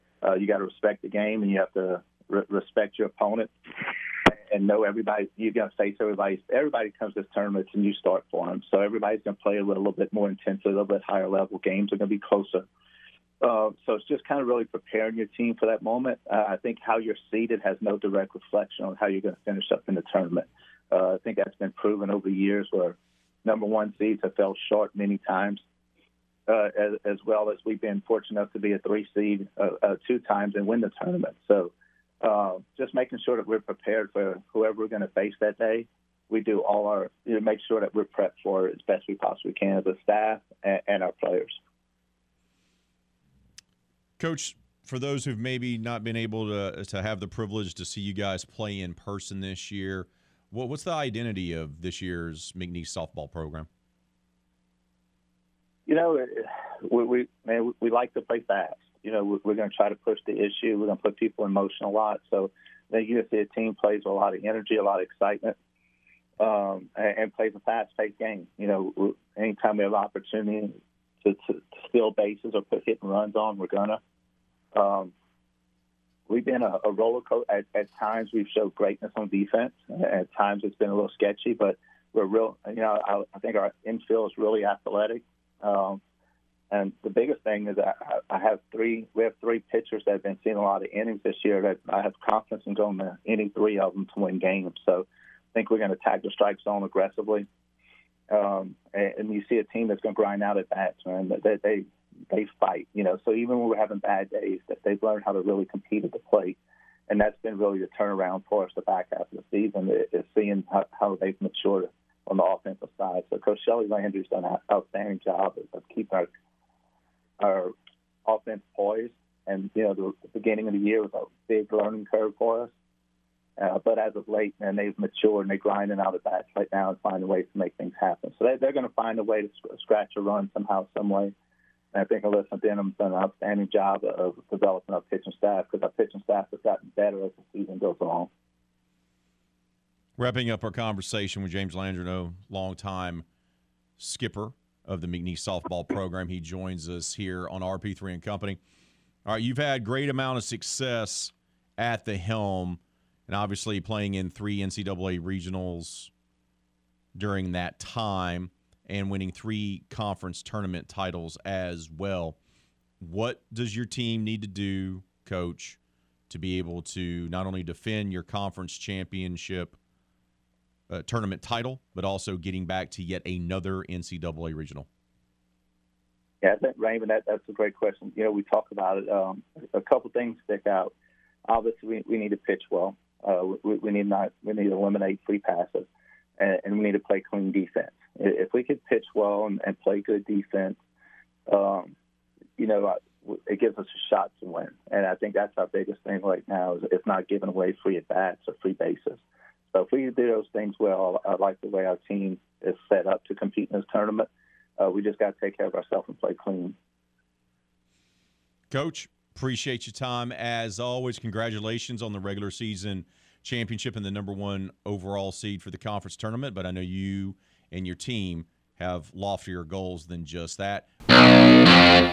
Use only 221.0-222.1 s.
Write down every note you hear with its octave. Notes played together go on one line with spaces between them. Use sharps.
B1
F2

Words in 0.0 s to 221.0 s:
Uh, you got to respect the game, and you have to re- respect your opponent and know everybody. You're going to face everybody. Everybody comes to this tournament. It's a new start for them, so everybody's going to play a little little bit more intensely, a little bit higher level. Games are going to be closer. Uh, so it's just kind of really preparing your team for that moment. Uh, I think how you're seated has no direct reflection on how you're going to finish up in the tournament. Uh, I think that's been proven over the years where number one seeds have fell short many times, uh, as, as, well as we've been fortunate enough to be a three seed uh, uh, two times and win the tournament. So uh, just making sure that we're prepared for whoever we're going to face that day. We do all our, you know, make sure that we're prepped for it as best we possibly can as a staff and, and our players. Coach, for those who've maybe not been able to to have the privilege to see you guys play in person this year, what, what's the identity of this year's McNeese softball program? You know, we we, man, we like to play fast you know, we're going to try to push the issue. We're going to put people in motion a lot. So see a team plays with a lot of energy, a lot of excitement, um, and, and plays a fast-paced game. You know, anytime we have opportunity to, to, to steal bases or put hit and runs on, we're gonna. Um, we've been a, a roller coaster. At, at times, we've showed greatness on defense. At times, it's been a little sketchy, but we're real. You know, I, I think our infield is really athletic. Um, and the biggest thing is that I have three. We have three pitchers that have been seeing a lot of innings this year. That I have confidence in going to any three of them to win games. So I think we're going to attack the strike zone aggressively. Um, and, and you see a team that's going to grind out at bats, man. They, they they fight, you know. So even when we're having bad days, that they've learned how to really compete at the plate, and that's been really the turnaround for us the back half of the season. Is seeing how, how they've matured on the offensive side. So Coach Shelley Landry's done an outstanding job of, of keeping our our offense poised. And, you know, the, the beginning of the year was a big learning curve for us. Uh, but as of late, man, they've matured and they're grinding out at bats right now and finding ways to make things happen. So they, they're going to find a way to sc- scratch a run somehow, some way. And I think Alyssa Denham's done an outstanding job of developing our pitching staff because our pitching staff has gotten better as the season goes along. Wrapping up our conversation with James Landreneau, longtime skipper of the McNeese softball program. He joins us here on RP3 and Company. All right, you've had great amount of success at the helm, and obviously playing in three NCAA regionals during that time, and winning three conference tournament titles as well. What does your team need to do, Coach, to be able to not only defend your conference championship uh, tournament title, but also getting back to yet another NCAA regional? Yeah, I think, Raymond, that, that's a great question. You know, we talk about it. Um, a couple things stick out. Obviously, we, we need to pitch well. Uh, we, we need not we need to eliminate free passes, and, and we need to play clean defense. If we could pitch well and, and play good defense, um, you know, it gives us a shot to win. And I think that's our biggest thing right now is it's not giving away free at bats or free bases. So if we do those things well, I like the way our team is set up to compete in this tournament. Uh, we just got to take care of ourselves and play clean. Coach, appreciate your time as always. Congratulations on the regular season championship and the number one overall seed for the conference tournament. But I know you and your team have loftier goals than just that.